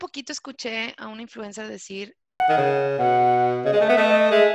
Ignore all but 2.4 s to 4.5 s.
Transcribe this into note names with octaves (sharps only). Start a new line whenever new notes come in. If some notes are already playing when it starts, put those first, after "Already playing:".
Already playing: F#5
D#3
C#3
B2 F#5
C#3 D#5
G#3
D#5
A3
B3 E5
A3 D#5
D#5
D#5
G#3 E5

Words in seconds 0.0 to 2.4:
poquito escuché a una influencer decir